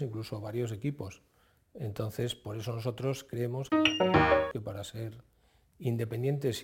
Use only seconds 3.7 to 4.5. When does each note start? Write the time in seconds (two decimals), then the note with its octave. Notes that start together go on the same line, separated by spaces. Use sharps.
3.72 D#4
3.85 F7
4.00 F#3
4.14 D#2
4.31 C#5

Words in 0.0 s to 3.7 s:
incluso varios equipos. Entonces, por eso nosotros creemos